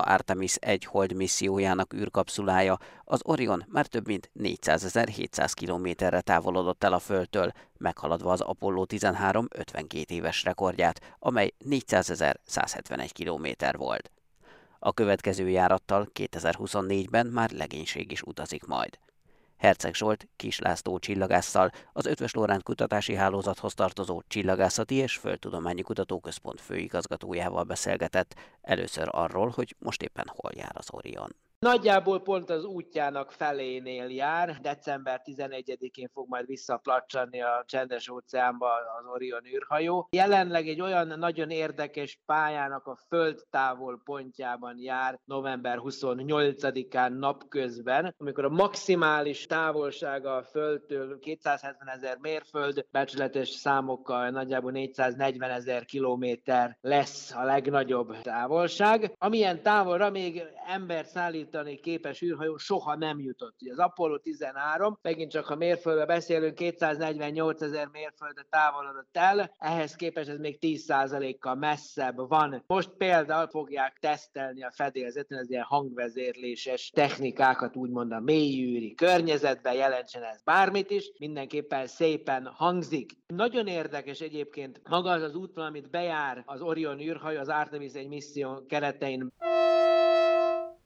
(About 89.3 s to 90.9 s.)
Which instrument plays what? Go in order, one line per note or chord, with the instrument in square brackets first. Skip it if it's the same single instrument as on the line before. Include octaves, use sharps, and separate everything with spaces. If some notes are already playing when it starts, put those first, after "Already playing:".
[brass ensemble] F4 E5